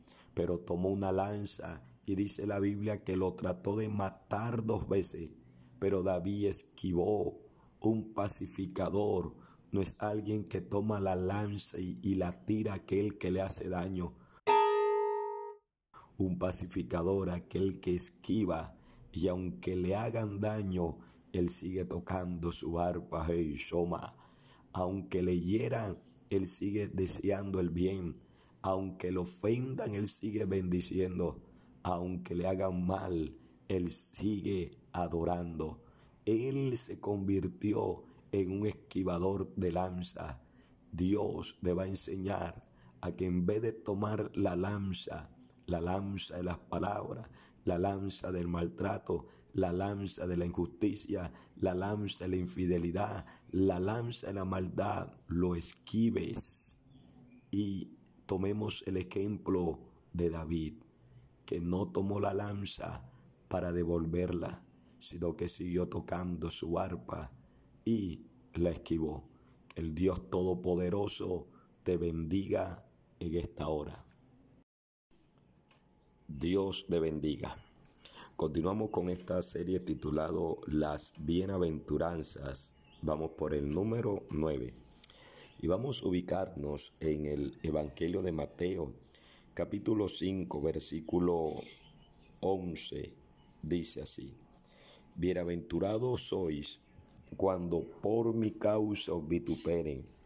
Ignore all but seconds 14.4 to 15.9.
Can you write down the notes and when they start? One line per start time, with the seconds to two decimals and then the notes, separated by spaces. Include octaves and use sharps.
14.47 G#4 A#4 A5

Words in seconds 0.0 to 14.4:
Pero tomó una lanza y dice la Biblia que lo trató de matar dos veces, pero David esquivó. Un pacificador no es alguien que toma la lanza y, la tira a aquel que le hace daño.